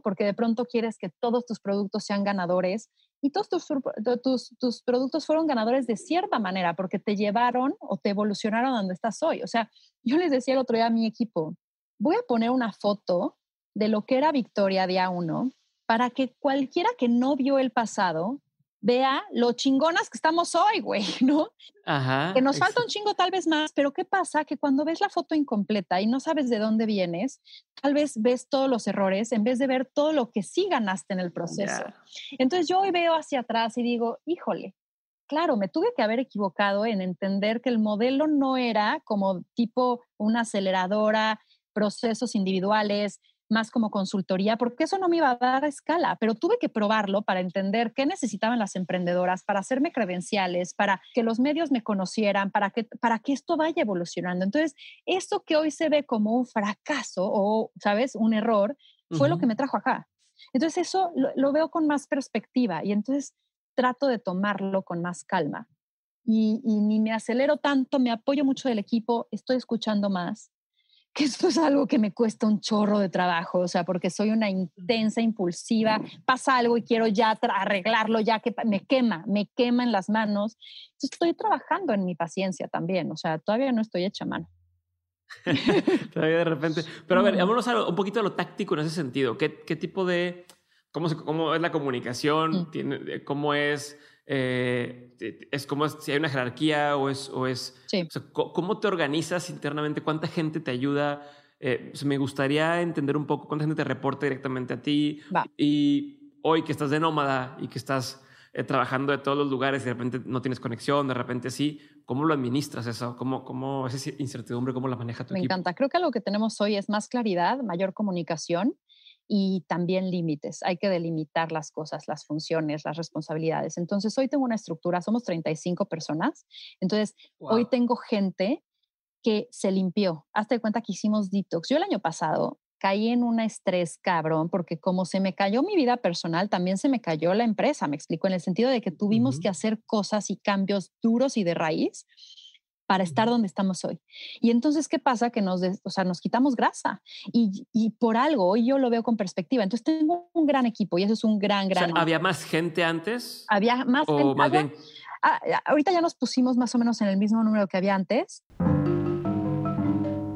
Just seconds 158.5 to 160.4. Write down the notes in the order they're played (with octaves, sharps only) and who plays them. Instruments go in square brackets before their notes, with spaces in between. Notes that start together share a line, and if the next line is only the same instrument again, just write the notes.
[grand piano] F2
[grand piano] G2 [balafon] D3
[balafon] F4
F4
[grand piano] G#2 [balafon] G3
[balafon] D3
G3
[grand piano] G2
[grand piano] G#2 [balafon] D4
[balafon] D5